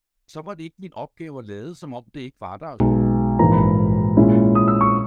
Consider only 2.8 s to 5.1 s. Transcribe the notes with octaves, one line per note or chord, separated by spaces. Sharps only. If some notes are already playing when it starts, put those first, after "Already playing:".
Already playing: B1 B2 G#3 D#4
A#1 G#2 E3 A#3 A#5
B5
A#2 G#3 C#4 E4
D#6
E6
C#6